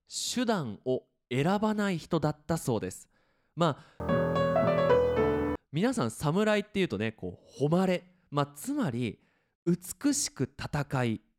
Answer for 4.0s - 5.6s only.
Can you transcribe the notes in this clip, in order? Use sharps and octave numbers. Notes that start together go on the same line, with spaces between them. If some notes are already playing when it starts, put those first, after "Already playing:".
Already playing: E1
E2 B2 C#5
E1 C#5
E5
E2 B2 D5
C#5
E1 B4
D2 D3 A4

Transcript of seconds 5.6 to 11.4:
皆さん侍っていうとねこう誉れ、まあ、つまり美しく戦い